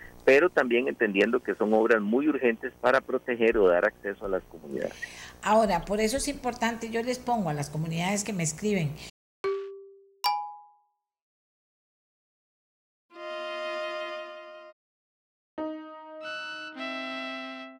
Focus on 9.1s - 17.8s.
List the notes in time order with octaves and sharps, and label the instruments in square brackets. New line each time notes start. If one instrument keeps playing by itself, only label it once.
[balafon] G4
[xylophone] G#5 B5
[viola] F4 D#5
[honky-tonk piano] D#4
[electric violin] E6 F#6
C4 E5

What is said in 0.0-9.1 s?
pero también entendiendo que son obras muy urgentes para proteger o dar acceso a las comunidades. Ahora, por eso es importante, yo les pongo a las comunidades que me escriben,